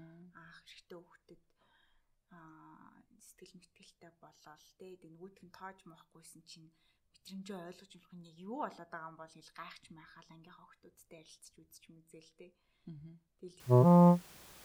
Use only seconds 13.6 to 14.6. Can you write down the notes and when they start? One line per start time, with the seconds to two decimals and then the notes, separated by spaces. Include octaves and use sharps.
13.69 B2
13.84 F3